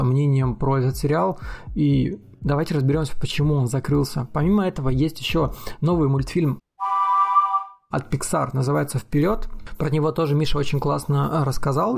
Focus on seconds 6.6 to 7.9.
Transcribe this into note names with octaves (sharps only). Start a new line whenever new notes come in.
G5 B5 D6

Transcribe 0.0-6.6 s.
мнением про этот сериал и давайте разберемся, почему он закрылся. Помимо этого, есть еще новый мультфильм